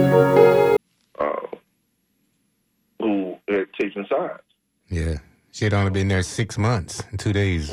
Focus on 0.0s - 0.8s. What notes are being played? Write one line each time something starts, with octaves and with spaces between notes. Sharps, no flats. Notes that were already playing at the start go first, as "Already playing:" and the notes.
Already playing: C#3 F#3 C#5
A#4
G#4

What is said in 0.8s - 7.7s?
uh, who had taken sides. Yeah. She had only been there six months and two days.